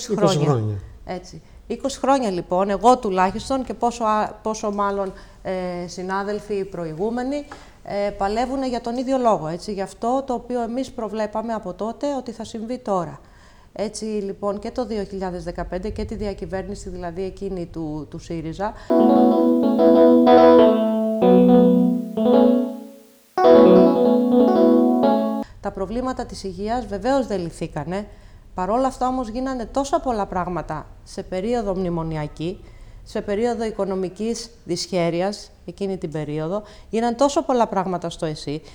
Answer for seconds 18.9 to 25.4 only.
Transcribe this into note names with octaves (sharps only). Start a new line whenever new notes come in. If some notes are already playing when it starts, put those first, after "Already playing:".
Already playing: B3 C#4 E4 F#4
A3
C#4
B3 E4
B3 E4
A3 C#4
B3 E4
B3 E4
B3 E4
B3 E4
A3
F#3 B3
F#3
B3
A3
A3
B3
A3 C#4
F#4
B3 E4
A3 C#4
F#3 B3
E4
C#4
B3
A3 C#4
B3
A3 C#4
F#4
B3 E4
A3 C#4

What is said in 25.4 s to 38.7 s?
τα προβλήματα της υγείας βεβαίως δεν λυθήκανε. Παρόλα αυτά όμως γίνανε τόσα πολλά πράγματα σε περίοδο μνημονιακή, σε περίοδο οικονομικής δυσχέρειας, εκείνη την περίοδο, γίναν τόσο πολλά πράγματα στο ΕΣΥ.